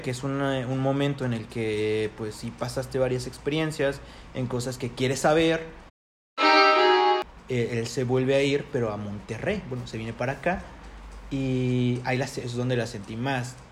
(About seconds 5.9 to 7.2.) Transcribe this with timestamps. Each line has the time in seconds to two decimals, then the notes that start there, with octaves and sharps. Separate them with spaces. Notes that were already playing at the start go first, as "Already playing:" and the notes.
6.38 D#4 G4 E6
6.76 F#4 G#4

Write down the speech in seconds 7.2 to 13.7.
eh, él se vuelve a ir, pero a Monterrey. Bueno, se viene para acá. Y ahí la, es donde la sentí más.